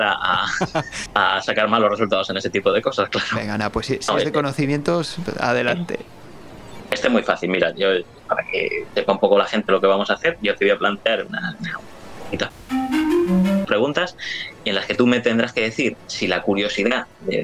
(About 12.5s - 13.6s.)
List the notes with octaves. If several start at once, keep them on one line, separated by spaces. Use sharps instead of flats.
C4
D#4
F4
F#3
G3